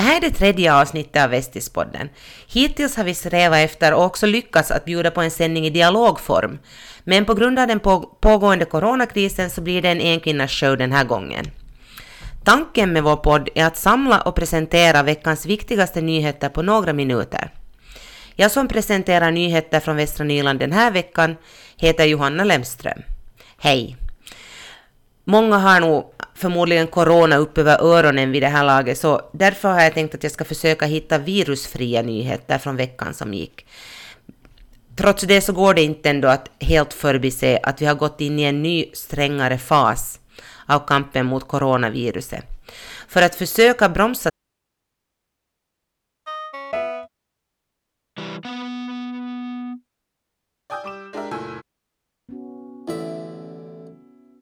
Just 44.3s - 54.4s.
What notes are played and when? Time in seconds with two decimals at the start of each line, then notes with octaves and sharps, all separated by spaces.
46.27 D#5
46.53 C#4
46.73 B3 E5
48.18 E3 G3
48.45 B3 F#5
50.70 D5 G5 G#5 D#6 E6 G6
50.84 G3 D6 E7
51.13 G#3 D4 G4 A#4 E5
51.31 F#1 A#2 A3 G#5 E6
52.29 B3 C#4 F#4
52.88 A1 D3 E4 E5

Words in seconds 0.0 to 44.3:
här är det tredje avsnittet av Västispodden. Hittills har vi strävat efter och också lyckats att bjuda på en sändning i dialogform. Men på grund av den pågående coronakrisen så blir det en enkvinnars den här gången. Tanken med vår podd är att samla och presentera veckans viktigaste nyheter på några minuter. Jag som presenterar nyheter från Västra Nyland den här veckan heter Johanna Lemström. Hej! Många har nog förmodligen corona upp över öronen vid det här laget, så därför har jag tänkt att jag ska försöka hitta virusfria nyheter från veckan som gick. Trots det så går det inte ändå att helt förbise att vi har gått in i en ny strängare fas av kampen mot coronaviruset. För att försöka bromsa